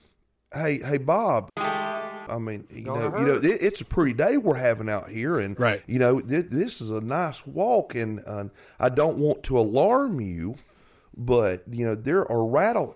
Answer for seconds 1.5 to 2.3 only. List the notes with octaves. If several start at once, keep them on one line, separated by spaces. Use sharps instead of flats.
G#3 A3 G4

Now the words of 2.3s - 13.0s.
I mean, you know, you know, it, it's a pretty day we're having out here, and Right. you know, th- this is a nice walk, and uh, I don't want to alarm you, but you know, there are rattle.